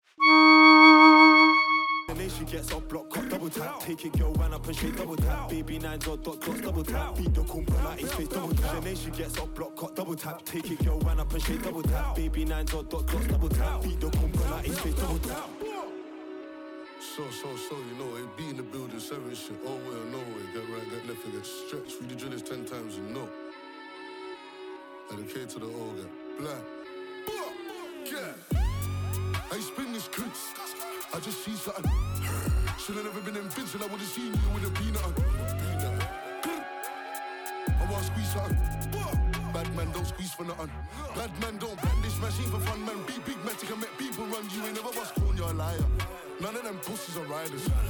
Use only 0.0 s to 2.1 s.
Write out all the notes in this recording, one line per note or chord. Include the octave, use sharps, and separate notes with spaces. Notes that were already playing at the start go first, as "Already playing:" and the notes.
D#4 C#6